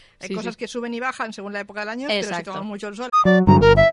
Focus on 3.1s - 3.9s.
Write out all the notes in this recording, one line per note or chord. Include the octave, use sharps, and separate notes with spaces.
D#6
F#3 D5
G2 D3 F#3 A#5
G1 A#4
E5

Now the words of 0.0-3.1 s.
Hay Sí, cosas sí. que suben y bajan según la época del año, pero si tomamos mucho el sol